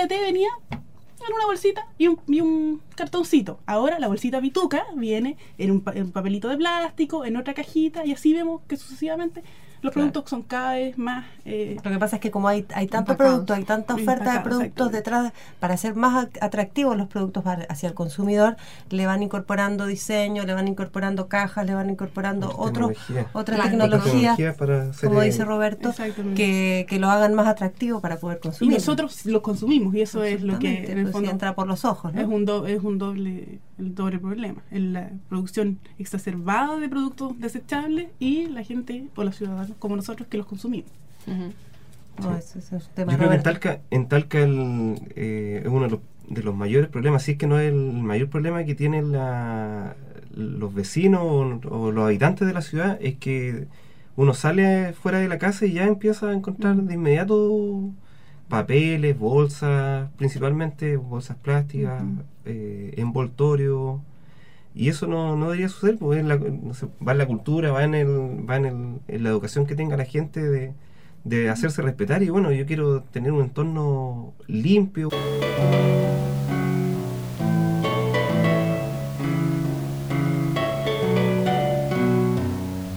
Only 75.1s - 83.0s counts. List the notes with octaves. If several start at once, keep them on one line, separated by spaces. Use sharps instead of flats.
C#2 A4 C#5
B4 D5
C#3 F#3
B4 D5
C#2
C#3 F#3
B1
A2 E3
B1 A4 C#5
B4 D5
A2 E3
C#5 E5
C#2
C#3 E3
C#2
C#3 E3
C#2 C#5 E5
A4 C#5
B2 F#3
B4 D5
C#2 D5 F#5
B2 F#3
F#2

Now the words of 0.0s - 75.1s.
de té venía en una bolsita y un, cartoncito. Ahora la bolsita pituca viene en un papelito de plástico, en otra cajita, y así vemos que sucesivamente los Claro. productos son cada vez más... eh, Lo que pasa es que como hay, hay tanto producto, hay tanta oferta de productos detrás, para hacer más at- atractivos los productos hacia el consumidor, le van incorporando diseño, le van incorporando cajas, le van incorporando otros Tecnología. otras Claro. tecnologías, Tecnología para hacer, como dice Roberto, que, que lo hagan más atractivo para poder y consumir. nosotros los consumimos, y eso es lo que en el pues, fondo entra por los ojos, ¿no? es un, do- es un doble el doble problema la producción exacerbada de productos desechables y la gente o los ciudadanos como nosotros que los consumimos. No, ese es tema, Yo creo que en. Talca, en Talca el, eh, es uno de los, de los mayores problemas, si es que no es el mayor problema que tienen la- los vecinos o, o los habitantes de la ciudad, es que uno sale fuera de la casa y ya empieza a encontrar de inmediato papeles, bolsas, principalmente bolsas plásticas, eh, envoltorios. Y eso no, no debería suceder, porque es la- no sé, va en la cultura, va en, el, va en, el, en la educación que tenga la gente de, de hacerse respetar. Y bueno, yo quiero tener un entorno limpio,